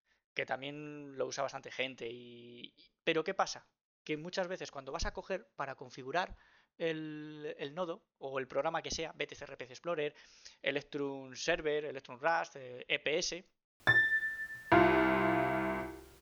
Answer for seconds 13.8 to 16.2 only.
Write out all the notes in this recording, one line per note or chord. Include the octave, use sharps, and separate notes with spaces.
A6
C2 F4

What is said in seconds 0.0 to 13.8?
que también lo usa bastante gente. Y... Pero ¿qué pasa? que muchas veces cuando vas a coger para configurar el, nodo o el programa que sea, BTC RPC Explorer, Electron Server, Electron Rust, EPS, eh, e